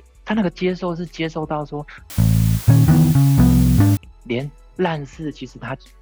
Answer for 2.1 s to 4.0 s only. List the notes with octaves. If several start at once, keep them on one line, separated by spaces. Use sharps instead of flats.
A1
A#2 D#3 C#4
F1 D#3 E3 B3
C#3
C2 F3 B3
G#2 D4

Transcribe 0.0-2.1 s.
他那个接受是接受到说，